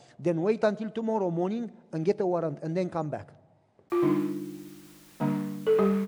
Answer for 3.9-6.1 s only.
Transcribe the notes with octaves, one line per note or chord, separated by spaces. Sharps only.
F4
D3 G3 D4 D#4
D3 G3 A#3 D4
A4
G3 G4